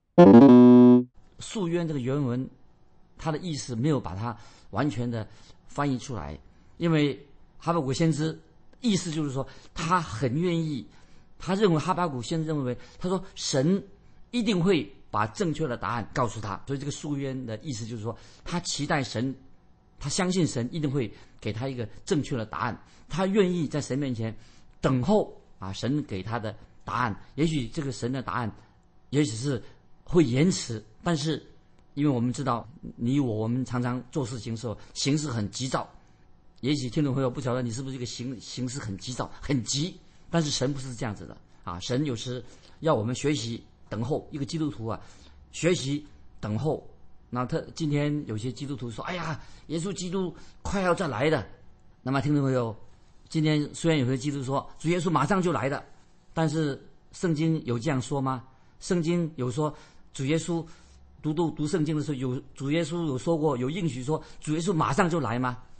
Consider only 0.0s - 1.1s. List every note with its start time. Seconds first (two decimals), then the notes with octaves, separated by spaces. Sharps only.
0.18 F3
0.26 G2
0.33 A#2
0.41 C#3
0.48 B2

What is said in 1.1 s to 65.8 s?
诉冤这个原文，它的意思没有把它完全的翻译出来，因为哈巴谷先知意思就是说，他很愿意，他认为哈巴谷先知认为，他说神一定会。把正确的答案告诉他，所以这个诉冤的意思就是说，他期待神，他相信神一定会给他一个正确的答案，他愿意在神面前等候啊，神给他的答案。也许这个神的答案，也许是会延迟，但是因为我们知道你我我们常常做事情时候行事很急躁，也许听众朋友不晓得你是不是一个行行事很急躁很急，但是神不是这样子的啊，神有时要我们学习。等候一个基督徒啊，学习等候。那他今天有些基督徒说：“哎呀，耶稣基督快要再来的。”那么听众朋友，今天虽然有些基督说主耶稣马上就来的，但是圣经有这样说吗？圣经有说主耶稣读读读圣经的时候，有主耶稣有说过有应许说主耶稣马上就来吗？